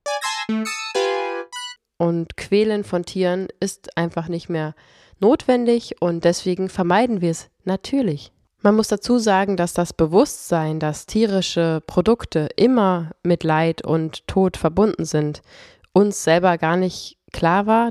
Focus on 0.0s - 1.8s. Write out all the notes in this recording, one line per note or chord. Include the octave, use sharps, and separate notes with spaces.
D5 G#5
G#5 A5 C6 E6 G#6 A#6
A3
A5 D#6 E6 C#7
F4 G4 B4 G#5
B5 F#6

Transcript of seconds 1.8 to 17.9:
und Quälen von Tieren ist einfach nicht mehr notwendig und deswegen vermeiden wir es natürlich. Man muss dazu sagen, dass das Bewusstsein, dass tierische Produkte immer mit Leid und Tod verbunden sind, uns selber gar nicht klar war.